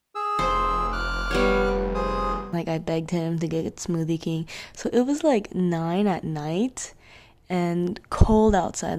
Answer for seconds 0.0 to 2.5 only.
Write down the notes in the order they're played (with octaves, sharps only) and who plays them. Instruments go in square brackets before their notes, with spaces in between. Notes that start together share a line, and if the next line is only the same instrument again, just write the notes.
[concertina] G#4 E6
[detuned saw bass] F1 [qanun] C5
[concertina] D6 F6 F#6
[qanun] G3 B3 C#5
[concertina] G#4 C5 D#6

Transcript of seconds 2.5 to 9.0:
like I begged him to get Smoothie King. So it was like 9 at night and cold outside